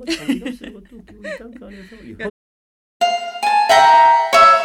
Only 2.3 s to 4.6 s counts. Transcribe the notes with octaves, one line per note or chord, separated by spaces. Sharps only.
F5
G#5 A5
E5 F#5 G5 A#5
C#5 E5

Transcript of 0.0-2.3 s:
장기가 쓰는 것도 웃기고 일단 그 안에서 이 그러니까